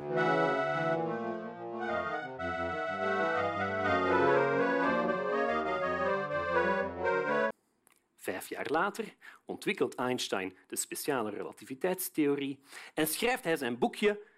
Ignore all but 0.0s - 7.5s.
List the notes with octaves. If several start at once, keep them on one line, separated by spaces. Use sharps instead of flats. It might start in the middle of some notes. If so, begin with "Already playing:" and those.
Already playing: D2
E3
E5 F#5
C#3
D2
D2
E3
A#2
A3
F3
A#2
A#2
A3
F#5
F2 D#5 F5
D#3
F#5
C3
F2 E5 F#5
F2
D#3
G2
A3
E3
G2 D#5 F5
G2
E5 F#5
A3
F#2 D#5 F5
F3
A4 B4
C#3
C#5
A#3 A#4 C5
F#2
B4 C#5
F3
D#2 C5 D5
F#3
C5 D5
C#3
A#3 C#5 D#5
D#2 D#5 F5
F#3 D#5 F5
F2 C#5 D#5
G3
C5 D5
D3
F2 C5 D5
F2
B4 C#5
G3
F2
F#3
A#4 C5
D3
A3 B4 C#5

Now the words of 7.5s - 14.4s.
Vijf jaar later ontwikkelt Einstein de speciale relativiteitstheorie en schrijft hij zijn boekje